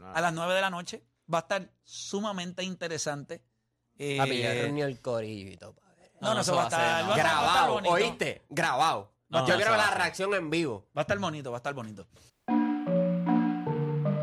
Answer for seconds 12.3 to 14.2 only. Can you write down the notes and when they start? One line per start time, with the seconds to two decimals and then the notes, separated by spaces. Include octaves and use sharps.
12.48 A#3 D4
12.87 F3
13.26 A#3 D4
13.67 D3
14.05 G3